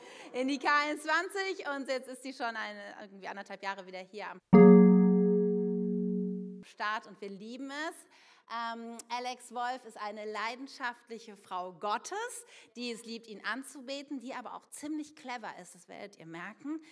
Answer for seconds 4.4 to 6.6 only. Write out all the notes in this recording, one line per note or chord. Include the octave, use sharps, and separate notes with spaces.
F#3 A#3 G#4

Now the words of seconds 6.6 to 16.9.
Start und wir lieben es. Ähm, Alex Wolf ist eine leidenschaftliche Frau Gottes, die es liebt, ihn anzubeten, die aber auch ziemlich clever ist, das werdet ihr merken.